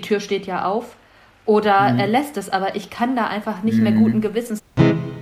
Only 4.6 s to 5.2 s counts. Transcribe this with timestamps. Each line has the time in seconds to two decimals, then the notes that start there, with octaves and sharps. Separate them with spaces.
4.77 C3 E3 G#3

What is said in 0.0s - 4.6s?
Tür steht ja auf, oder mhm. er lässt es, aber ich kann da einfach nicht mhm. mehr guten Gewissens